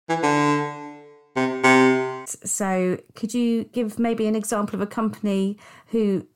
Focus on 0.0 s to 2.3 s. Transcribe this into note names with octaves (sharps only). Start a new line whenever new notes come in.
E3
D3
C3
C3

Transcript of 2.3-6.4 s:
So, could you give maybe an example of a company who